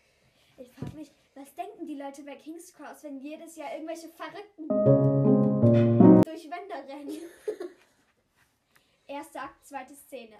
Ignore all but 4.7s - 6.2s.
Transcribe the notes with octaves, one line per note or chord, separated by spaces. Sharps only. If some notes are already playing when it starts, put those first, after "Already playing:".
Already playing: G#3 C4 D#5
C#3 C#5
G#3 C4
A#2
F#3 C4 D#4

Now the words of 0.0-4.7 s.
Ich frage mich, was denken die Leute bei King's Cross, wenn jedes Jahr irgendwelche Verrückten